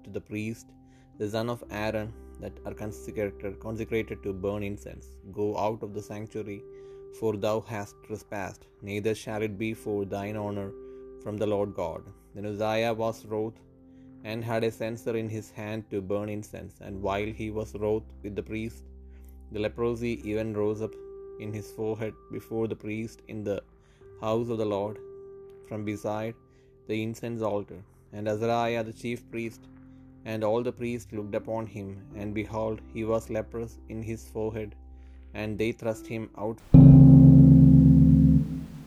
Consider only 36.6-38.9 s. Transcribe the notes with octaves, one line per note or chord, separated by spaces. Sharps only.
D2 C#3 E3 C4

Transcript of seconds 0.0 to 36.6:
to the priest, the son of Aaron, that are consecrated, consecrated to burn incense. Go out of the sanctuary, for thou hast trespassed, neither shall it be for thine honor from the Lord God. Then Uzziah was wroth, and had a censer in his hand to burn incense. And while he was wroth with the priest, the leprosy even rose up in his forehead before the priest in the house of the Lord, from beside the incense altar. And Azariah the chief priest and all the priests looked upon him, and behold, he was leprous in his forehead. And they thrust him out